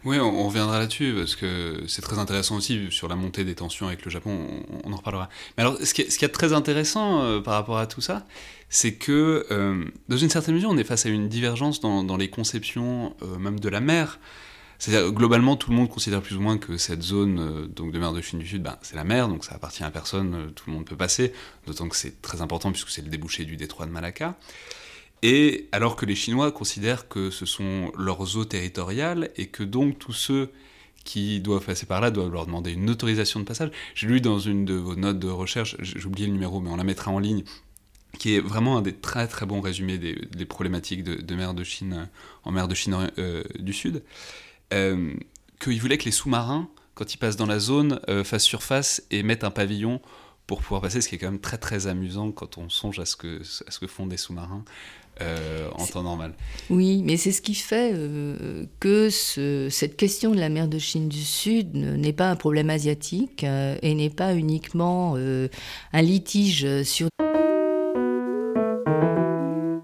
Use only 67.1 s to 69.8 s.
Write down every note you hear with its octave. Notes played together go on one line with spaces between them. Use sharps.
D#4
D#4 E4
F#4
B3
F#4
G#4
A4
A3 B4
D#3 A4
E3
E3 F#4
C#4
D#4
E4